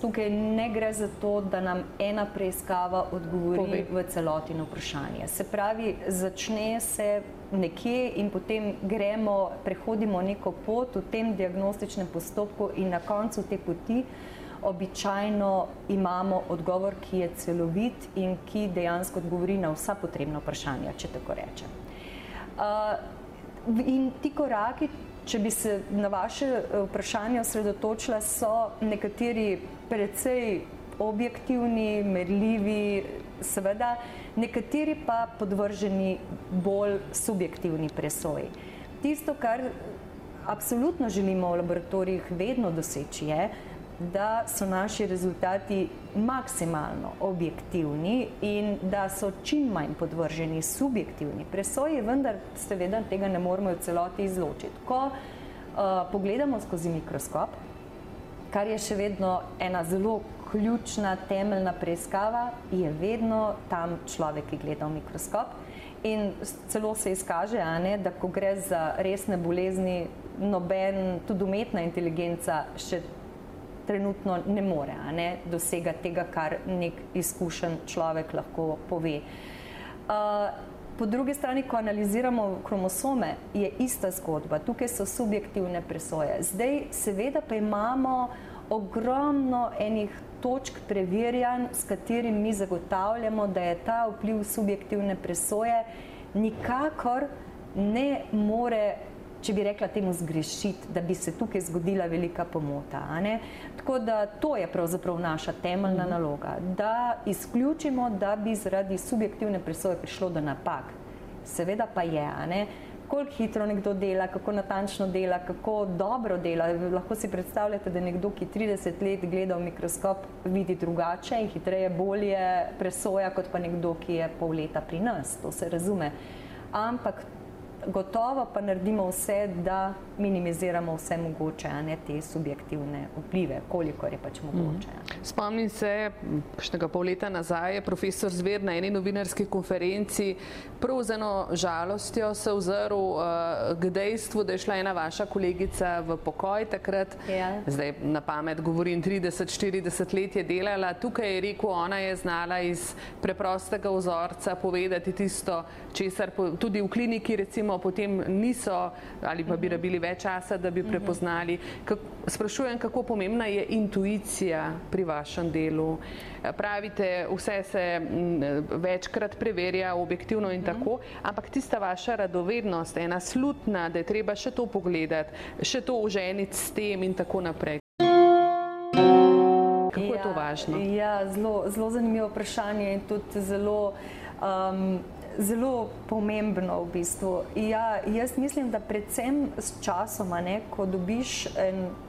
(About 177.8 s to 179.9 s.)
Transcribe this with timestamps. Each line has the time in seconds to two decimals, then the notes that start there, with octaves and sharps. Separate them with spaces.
178.00 F4 C#6
178.93 F#3 C4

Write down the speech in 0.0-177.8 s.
Tukaj ne gre za to, da nam ena preiskava odgovori Pove. v celoti na vprašanje. Se pravi, začne se nekje in potem gremo, prehodimo neko pot v tem diagnostičnem postopku in na koncu te poti običajno imamo odgovor, ki je celovit in ki dejansko odgovori na vsa potrebna vprašanja, če tako rečem. Uh, in ti koraki, če bi se na vaše uh, vprašanje osredotočila, so nekateri precej objektivni, merljivi, seveda, nekateri pa podvrženi bolj subjektivni presoji. Tisto, kar absolutno želimo v laboratorijih vedno doseči, je, da so naši rezultati maksimalno objektivni in da so čim manj podvrženi subjektivni presoji, vendar seveda tega ne moremo v celoti izločiti. Ko uh, pogledamo skozi mikroskop, kar je še vedno ena zelo ključna, temeljna preiskava, je vedno tam človek, ki gleda v mikroskop. In celo se izkaže, ne, da ko gre za resne bolezni, noben, tudi umetna inteligenca še trenutno ne more ne, dosegati tega, kar nek izkušen človek lahko pove. Uh, po drugi strani, ko analiziramo kromosome, je ista zgodba. Tukaj so subjektivne presoje. Zdaj, seveda, pa imamo ogromno enih točk preverjanj, s katerimi mi zagotavljamo, da je ta vpliv subjektivne presoje nikakor ne more če bi rekla temu zgrešiti, da bi se tukaj zgodila velika pomota. Tako da to je pravzaprav naša temeljna mhm. naloga, da izključimo, da bi zaradi subjektivne presoje prišlo do napak. Seveda pa je, ne? koliko hitro nekdo dela, kako natančno dela, kako dobro dela. Lahko si predstavljate, da nekdo, ki 30 let gleda v mikroskop, vidi drugače in hitreje bolje presoja, kot pa nekdo, ki je pol leta pri nas. To se razume. Ampak gotovo pa naredimo vse, da minimiziramo vse mogoče, a ne te subjektivne vplive, koliko je pač mogoče. Mm. Spomnim se, kakšnega pol leta nazaj je profesor Zver na eni novinarski konferenci prav z eno žalostjo se ozrl uh, k dejstvu, da je šla ena vaša kolegica v pokoj takrat, ja. zdaj na pamet govorim 30-40 let je delala, tukaj je rekel, ona je znala iz preprostega vzorca povedati tisto, česar po, tudi v kliniki recimo potem niso ali pa bi mhm. rabili več časa, da bi mhm. prepoznali. Sprašujem, kako pomembna je intuicija pri vašem delu. Pravite, vse se večkrat preverja objektivno in mhm. tako, ampak tista vaša radovednost, ena slutna, da je treba še to pogledati, še to uženiti s tem in tako naprej.